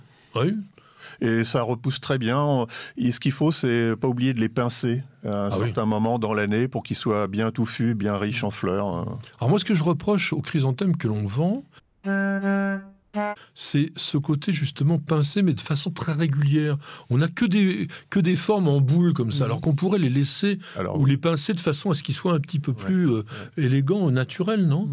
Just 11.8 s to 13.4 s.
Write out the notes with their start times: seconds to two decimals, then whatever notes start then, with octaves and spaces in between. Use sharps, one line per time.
12.04 G3
12.41 G3
13.14 G#3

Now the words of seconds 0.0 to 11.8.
Oui, et ça repousse très bien. Et ce qu'il faut, c'est pas oublier de les pincer à un ah certain moment dans l'année pour qu'ils soient bien touffus, bien riches en fleurs. Alors moi, ce que je reproche aux chrysanthèmes que l'on vend,